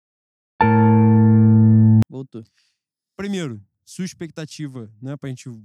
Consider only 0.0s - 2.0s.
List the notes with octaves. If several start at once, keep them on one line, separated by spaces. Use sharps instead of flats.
A2 A#4 A5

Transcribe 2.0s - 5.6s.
Voltou. Primeiro, sua expectativa, né, pra gente